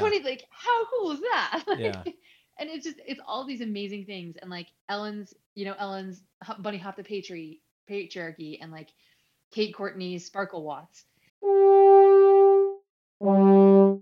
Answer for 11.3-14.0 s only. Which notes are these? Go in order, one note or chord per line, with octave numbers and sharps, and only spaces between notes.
G4
G3